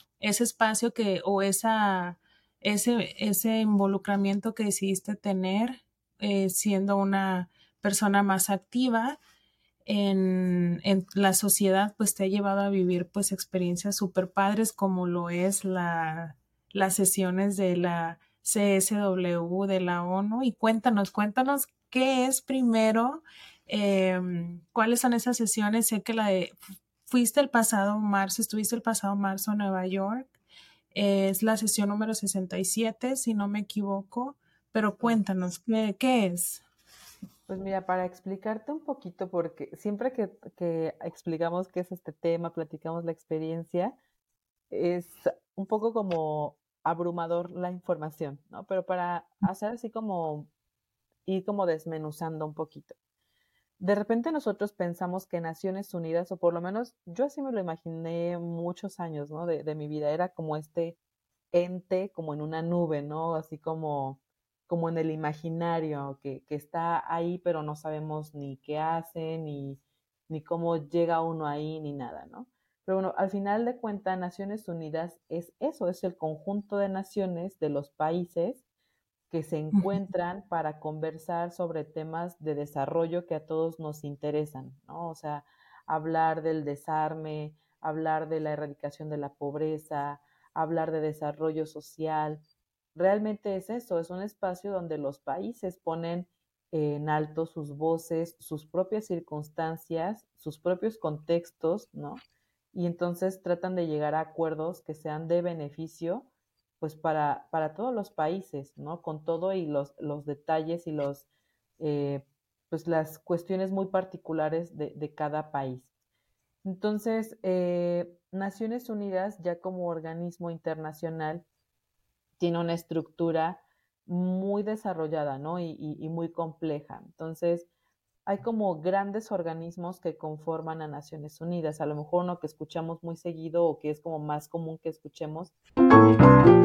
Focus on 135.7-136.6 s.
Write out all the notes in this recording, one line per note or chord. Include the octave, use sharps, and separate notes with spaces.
C4 F4
A2 A#3 A4 C#6 G#6
C2 D4 B4 C6
A#2 F3 G4